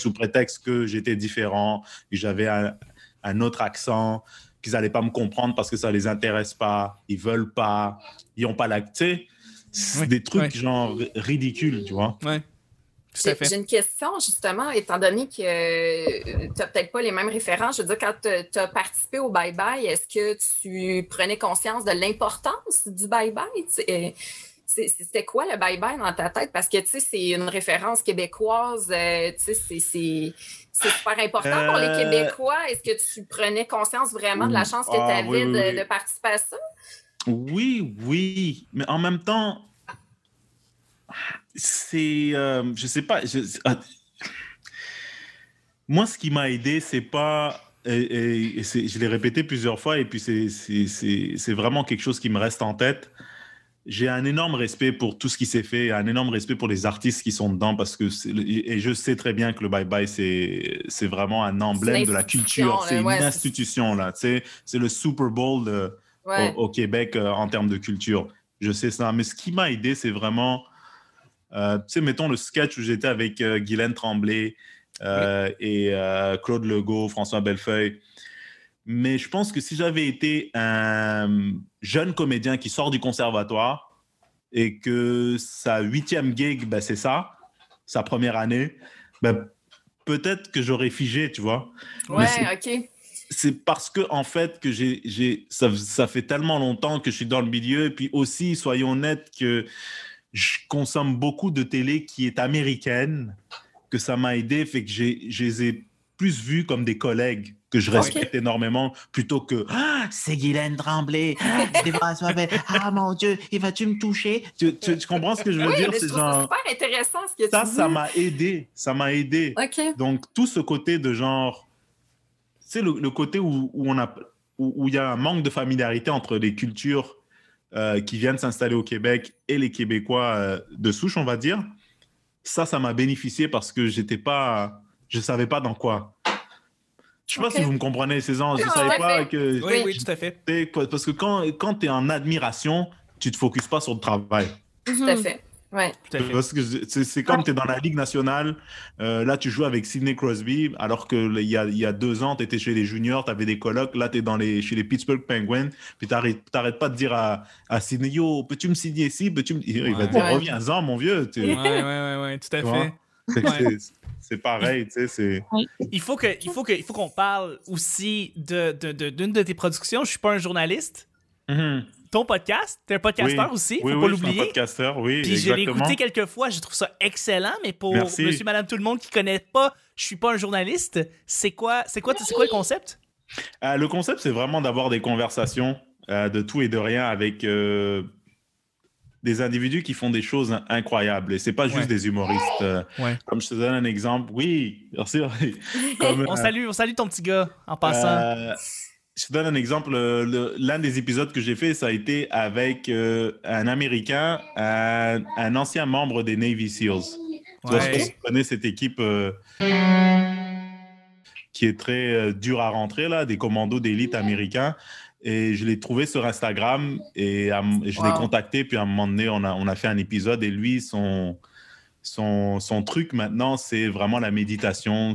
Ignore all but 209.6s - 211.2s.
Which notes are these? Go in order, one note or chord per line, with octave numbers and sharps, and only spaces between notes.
G3
F#3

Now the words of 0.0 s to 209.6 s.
sous prétexte que j'étais différent, que j'avais un, un autre accent, qu'ils n'allaient pas me comprendre parce que ça les intéresse pas, ils veulent pas, ils ont pas la... Tu sais, c'est Ouais, des trucs ouais. genre ridicules, tu vois. Ouais. J'ai une question, justement, étant donné que tu n'as peut-être pas les mêmes références. Je veux dire, quand tu as participé au bye-bye, est-ce que tu prenais conscience de l'importance du bye-bye? Tu sais, euh, C'était quoi le bye-bye dans ta tête? Parce que, tu sais, c'est une référence québécoise, euh, tu sais, c'est- super important pour les Euh, Québécois. Est-ce que tu prenais conscience vraiment de la chance que Ah, tu avais oui, oui, de, oui. de participer à ça? Oui, oui, mais en même temps, c'est, euh, je sais pas, je- ah, moi ce qui m'a aidé, c'est pas, et, et- et c'est- je l'ai répété plusieurs fois et puis c'est- vraiment quelque chose qui me reste en tête. J'ai un énorme respect pour tout ce qui s'est fait, un énorme respect pour les artistes qui sont dedans parce que et je sais très bien que le Bye Bye c'est c'est vraiment un emblème de la culture, c'est une ouais, institution là, c'est le Super Bowl de Ouais. au, au Québec euh, en termes de culture. Je sais ça. Mais ce qui m'a aidé, c'est vraiment, euh, tu sais, mettons le sketch où j'étais avec euh, Guylaine Tremblay euh, et euh, Claude Legault, François Bellefeuille. Mais je pense que si j'avais été un jeune comédien qui sort du conservatoire et que sa huitième gig, ben, c'est ça, sa première année, ben, peut-être que j'aurais figé, tu vois Ouais, OK. c'est parce que en fait que j'ai ça, ça fait tellement longtemps que je suis dans le milieu et puis aussi soyons honnêtes que je consomme beaucoup de télé qui est américaine que ça m'a aidé fait que j'ai je les ai plus vus comme des collègues que je respecte énormément plutôt que ah c'est Guylaine Tremblay. Ah, ah mon dieu il va-tu me toucher tu, tu, tu comprends ce que je veux Oui, dire? c'est genre super intéressant ce que ça tu dis. ça m'a aidé ça m'a aidé. Donc, tout ce côté de genre, c'est le, le côté où, où on a, où il y a un manque de familiarité entre les cultures euh, qui viennent s'installer au Québec et les Québécois euh, de souche, on va dire. Ça, ça m'a bénéficié parce que j'étais pas, je savais pas dans quoi. Je sais pas si vous me comprenez, ces gens. Je savais pas fait. que. Oui, oui, tout à fait. Parce que quand, quand tu es en admiration, tu te focuses pas sur le travail. Tout à fait. Ouais. Tout à fait. Parce que c'est comme tu es dans la Ligue nationale, euh, là tu joues avec Sidney Crosby, alors que là, il y a, il y a deux ans, tu étais chez les juniors, tu avais des colocs, là tu es dans les, chez les Pittsburgh Penguins, puis tu n'arrêtes pas de dire à, à Sidney, yo, peux-tu me signer ici peux-tu me... Il va te dire, Ouais. reviens-en, mon vieux. Tu... Ouais, ouais, ouais, ouais, tout à Tu fait. C'est- Ouais. c'est- pareil, tu sais, c'est... Il faut que, il faut que, il faut qu'on parle aussi de, de, de- d'une de tes productions. Je suis pas un journaliste. Mhm. Ton podcast. T'es un podcasteur Oui. aussi, faut oui, pas oui, je suis un l'oublier. podcasteur, oui, Puis je l'ai écouté quelques fois, je trouve ça excellent, mais pour Merci. monsieur, madame, tout le monde qui connaît pas, je suis pas un journaliste. C'est quoi, c'est quoi, c'est quoi le concept? Euh, le concept, c'est vraiment d'avoir des conversations euh, de tout et de rien avec euh, des individus qui font des choses incroyables. Et c'est pas juste Ouais. des humoristes. Ouais. Comme je te donne un exemple, oui, merci. Comme, On salue, on salue ton petit gars en passant. Je te donne un exemple. euh, L'un des épisodes que j'ai fait, ça a été avec euh, un Américain, un, un ancien membre des Navy SEALs. Tu vois, Ouais. tu connais cette équipe euh,